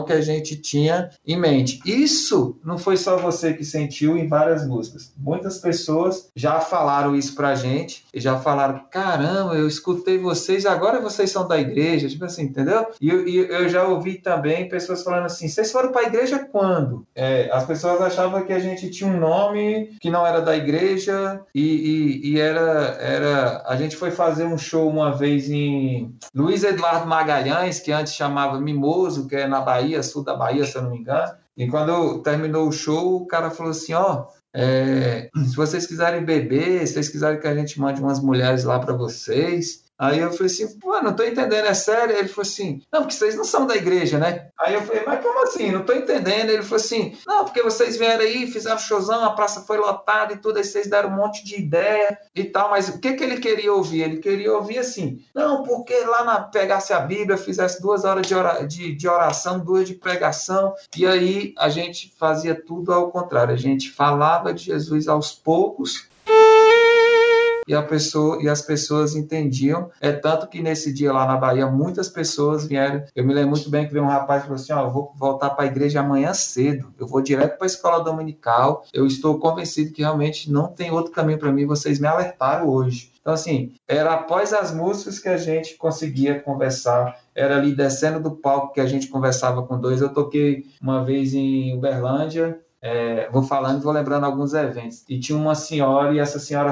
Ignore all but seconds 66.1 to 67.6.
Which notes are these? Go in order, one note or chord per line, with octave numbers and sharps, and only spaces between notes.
A4
A#4